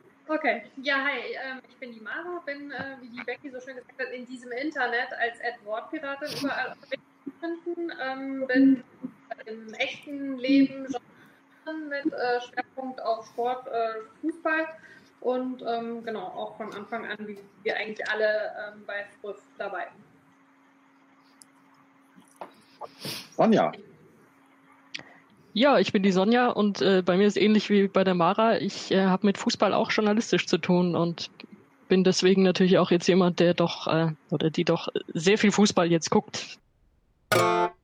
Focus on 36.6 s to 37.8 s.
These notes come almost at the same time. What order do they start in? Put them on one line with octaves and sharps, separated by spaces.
G#3 F3 A3